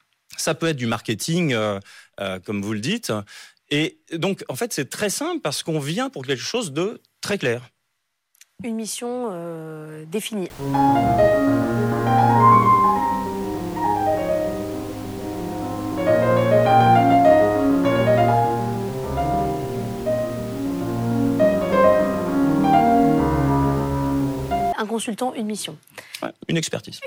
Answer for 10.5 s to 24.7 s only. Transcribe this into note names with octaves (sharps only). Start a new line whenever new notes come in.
C#3
C#4 G#5
A#2
F5
C2
G#3 D#5
C#4
A#2
A#2
G#3
A#2
C4 G5
A#2 G#5
A#5
G#3 C6
G2 C#6
C6
G3
C6
G2 G#5
C4 A#5
G2
G3
G#2
F3
G#2
A#5
G#3 G#5
G5
G#2
D#5
F3 C#5
G#2 D#5
G3
G#2
C4
G#2
G3
G#2
F3
G#2
C4
G#2
F3
C#5
A#2 D#5
F3 C5
A#2 C#5
G#3 D#5
A#2 G5
F3 G5
C#4 F5
F3 F5
G#2 D#5
G#3
C#4
F3
A#2 C#5
C#5
G3
D#5
A#2 F5
A#3 G#5
A#2
G3
G3
C3
C#2
D#3 F5
G3
C3
A#2
G3
A#2
C4 D#5
A#2
G3
C#4
F3
A#2
A#3
C#4
F3
G2 D#5
F3
C#5
G2 C5
C4 D#5
G2
F3
C#4
D#3
G2
G5
A#3 F5
C#4
D#3
C#2
C#3
C#2
G#3
C#2
C#3
C#4
C3
C#2
G3 F5